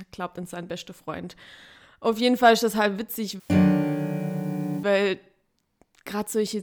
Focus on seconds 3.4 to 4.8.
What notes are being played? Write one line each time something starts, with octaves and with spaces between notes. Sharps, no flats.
D3 D#3 F#3 D4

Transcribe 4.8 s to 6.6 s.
weil gerade solche